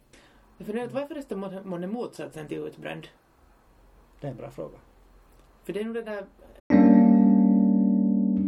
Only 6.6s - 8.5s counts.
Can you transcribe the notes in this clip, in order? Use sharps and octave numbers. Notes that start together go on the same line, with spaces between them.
G3 A#3 C#4 D4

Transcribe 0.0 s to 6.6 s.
Jag funderar vad är förresten må- månne motsatsen till utbränd? det är en bra fråga. För det är nog den där